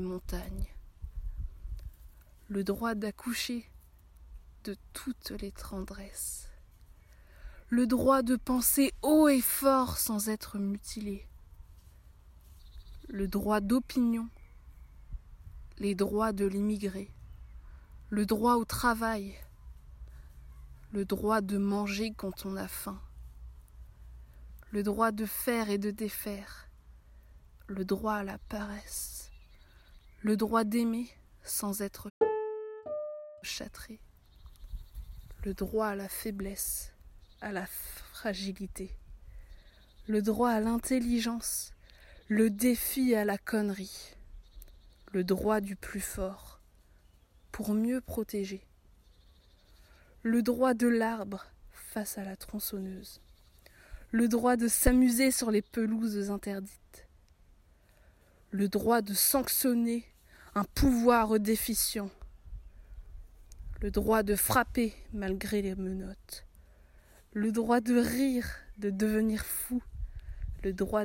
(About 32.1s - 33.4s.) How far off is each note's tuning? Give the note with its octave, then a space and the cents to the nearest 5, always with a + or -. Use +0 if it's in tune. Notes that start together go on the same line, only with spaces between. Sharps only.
A4 -30
D5 +40